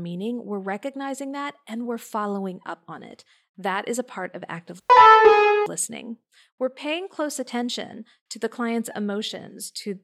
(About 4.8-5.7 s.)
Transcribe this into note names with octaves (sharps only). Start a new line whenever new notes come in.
B4
A4
G#4